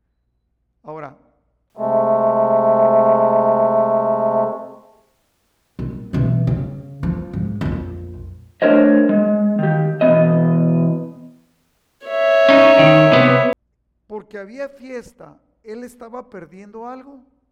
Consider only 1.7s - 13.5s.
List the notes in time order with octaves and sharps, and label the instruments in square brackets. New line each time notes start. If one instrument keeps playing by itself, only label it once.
[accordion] C3 G#3 A3
[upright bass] A#1
B2 E3
C#3
F3
G#2
A#1 F2
[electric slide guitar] A3 D4 A#4 C5 C#5 D#5
G#3
D#3 G4
B2 E3 B3 D#5
[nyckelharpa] C#5 E5
[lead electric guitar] C#4 D#4
D#3
C3 B3